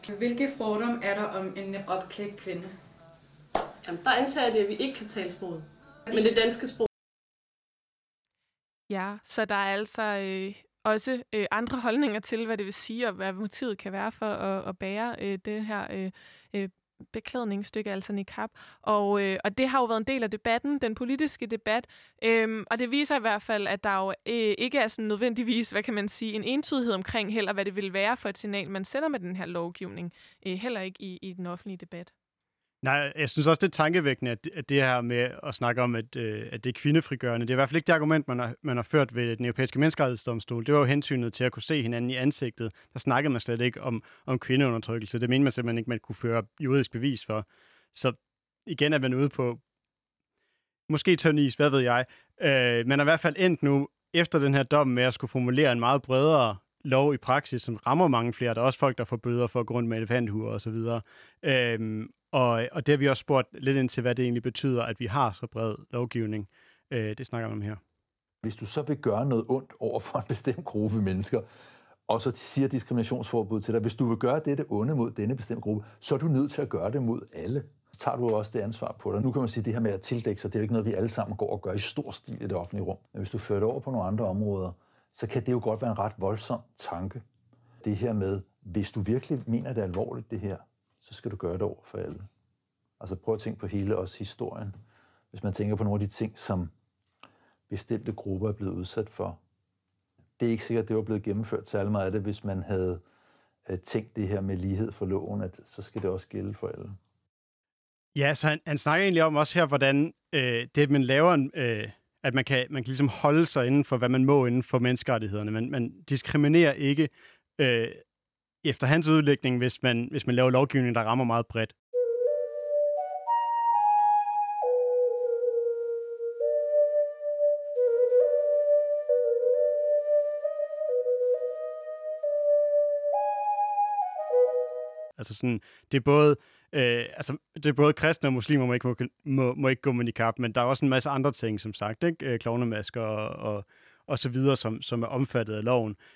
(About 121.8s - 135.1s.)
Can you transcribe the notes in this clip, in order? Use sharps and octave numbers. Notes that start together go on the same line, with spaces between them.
B4
A#4
B4
D5
F#5
A#5
G#5
B4
A#4
B4
A#4
B4
A#4
D5
B4
A#4
B4
B4
D#5
D5
B4
A#4
B4
D5
D#5
B4
B4
B4
D#5
D5
G#5
F#5
D#5
B4
D#5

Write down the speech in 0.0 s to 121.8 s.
Hvilke fordom er der om en opklædt kvinde? Jamen, der antager jeg det, at vi ikke kan tale sproget. Men det danske sprog. Ja, så der er altså øh, også øh, andre holdninger til, hvad det vil sige, og hvad motivet kan være for at, at bære øh, det her øh, øh, beklædningsstykke, altså niqab. Og, øh, og det har jo været en del af debatten, den politiske debat, øhm, og det viser i hvert fald, at der jo øh, ikke er sådan nødvendigvis, hvad kan man sige, en entydighed omkring heller, hvad det vil være for et signal, man sender med den her lovgivning, øh, heller ikke i, i den offentlige debat. Nej, jeg synes også, det er tankevækkende, at, at det her med at snakke om, at, øh, at det er kvindefrigørende, det er i hvert fald ikke det argument, man har, man har ført ved den europæiske menneskerettighedsdomstol. Det var jo hensynet til at kunne se hinanden i ansigtet. Der snakkede man slet ikke om, om kvindeundertrykkelse. Det mente man simpelthen ikke, man kunne føre juridisk bevis for. Så igen er man ude på måske tynd is, hvad ved jeg. Øh, man er i hvert fald endt nu efter den her dom med at skulle formulere en meget bredere lov i praksis, som rammer mange flere. Der er også folk, der får bøder for at gå rundt med elefanthuer og så videre. Øhm, og, og det har vi også spurgt lidt ind til, hvad det egentlig betyder, at vi har så bred lovgivning. Øh, det snakker vi om her. Hvis du så vil gøre noget ondt over for en bestemt gruppe mennesker, og så siger diskriminationsforbud til dig, hvis du vil gøre dette onde mod denne bestemte gruppe, så er du nødt til at gøre det mod alle. Så tager du også det ansvar på dig. Nu kan man sige, at det her med at tildække sig, det er jo ikke noget, vi alle sammen går og gør i stor stil i det offentlige rum. Men hvis du fører det over på nogle andre områder, så kan det jo godt være en ret voldsom tanke. Det her med, hvis du virkelig mener det er alvorligt, det her, så skal du gøre det over for alle. Altså prøv at tænke på hele også historien. Hvis man tænker på nogle af de ting, som bestemte grupper er blevet udsat for. Det er ikke sikkert, at det var blevet gennemført særlig meget af det, hvis man havde øh, tænkt det her med lighed for loven, at så skal det også gælde for alle. Ja, så han, han snakker egentlig om også her, hvordan øh, det, at man laver en, øh, at man kan, man kan ligesom holde sig inden for, hvad man må inden for menneskerettighederne. Man, man diskriminerer ikke øh, efter hans udlægning, hvis man, hvis man laver lovgivning, der rammer meget bredt.